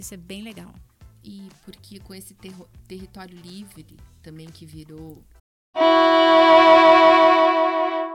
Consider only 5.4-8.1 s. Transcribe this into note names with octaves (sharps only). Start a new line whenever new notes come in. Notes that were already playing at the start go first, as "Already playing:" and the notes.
E4 F#4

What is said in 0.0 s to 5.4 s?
isso é bem legal. E porque com esse território livre também que virou